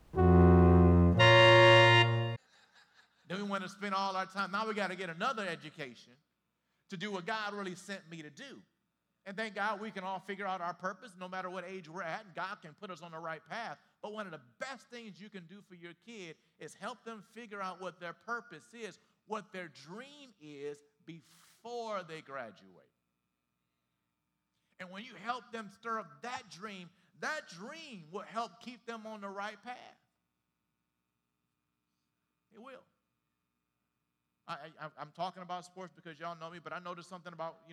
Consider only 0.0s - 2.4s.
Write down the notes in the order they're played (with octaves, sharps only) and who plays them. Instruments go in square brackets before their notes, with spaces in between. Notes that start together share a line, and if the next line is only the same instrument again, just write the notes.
[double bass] F2 [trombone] F#4
[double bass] A#2 [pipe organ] F4 A#5 [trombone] C#5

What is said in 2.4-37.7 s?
Then we want to spend all our time. Now we got to get another education to do what God really sent me to do. And thank God we can all figure out our purpose no matter what age we're at, and God can put us on the right path. But one of the best things you can do for your kid is help them figure out what their purpose is, what their dream is before they graduate. And when you help them stir up that dream, that dream will help keep them on the right path. It will. I, am talking about sports because y'all know me, but I noticed something about you